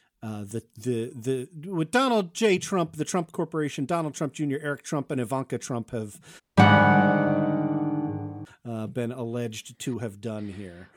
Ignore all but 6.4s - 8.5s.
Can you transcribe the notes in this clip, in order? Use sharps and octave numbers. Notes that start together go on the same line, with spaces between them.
G#2 D3 D#3 G3 F#5